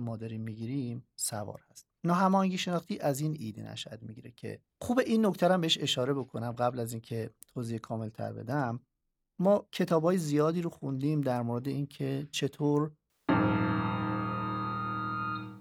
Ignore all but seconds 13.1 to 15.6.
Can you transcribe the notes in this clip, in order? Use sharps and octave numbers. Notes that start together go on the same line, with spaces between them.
D#1 F2 G#2 D#4 D#6 F6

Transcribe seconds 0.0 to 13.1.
ما داریم می‌گیریم سوار هست. ناهماهنگی شناختی از این ایده نشد می‌گیره که خوب این نکته بهش اشاره بکنم قبل از اینکه توضیح کامل تر بدم. ما کتاب های زیادی رو خوندیم در مورد اینکه چطور